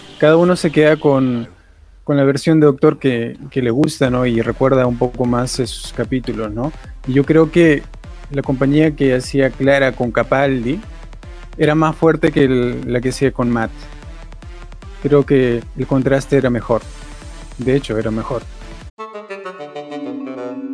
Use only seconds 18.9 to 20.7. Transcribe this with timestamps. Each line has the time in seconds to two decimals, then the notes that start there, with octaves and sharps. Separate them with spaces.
18.99 A3
19.14 G#3
19.30 G3
19.45 F#3
19.59 D3
19.75 D3
19.81 D4
19.90 D3 C#4
20.05 B2 C4
20.20 C#4
20.26 C3
20.36 B2 C4
20.51 C#4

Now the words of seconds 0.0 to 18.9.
cada uno se queda con, con la versión de Doctor que, que le gusta, ¿no? Y recuerda un poco más esos capítulos, ¿no? Yo creo que la compañía que hacía Clara con Capaldi era más fuerte que la que hacía con Matt. Creo que el contraste era mejor. De hecho, era mejor.